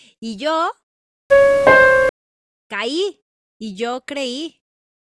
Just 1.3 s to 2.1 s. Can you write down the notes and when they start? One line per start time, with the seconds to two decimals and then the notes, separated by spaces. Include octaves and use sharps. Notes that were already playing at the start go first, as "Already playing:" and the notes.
Already playing: C#5
1.67 C5